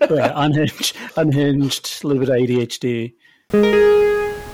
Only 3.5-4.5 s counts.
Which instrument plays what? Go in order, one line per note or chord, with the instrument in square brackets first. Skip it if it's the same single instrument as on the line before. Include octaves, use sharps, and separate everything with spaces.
[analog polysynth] G#3
A#4
G#4